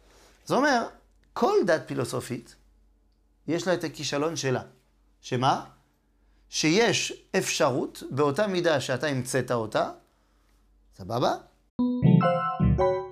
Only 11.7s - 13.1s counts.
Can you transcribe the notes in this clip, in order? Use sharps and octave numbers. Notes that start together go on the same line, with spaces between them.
B3
C3 D#3 E3 F#3 A3
C5 F5 F#5 C6 E6
C#2 A#2 D3 D#3 F#3
F#4 C#5 G5 B5